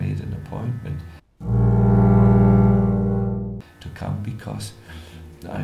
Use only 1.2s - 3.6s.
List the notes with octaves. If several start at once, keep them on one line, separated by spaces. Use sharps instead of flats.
A#1 G2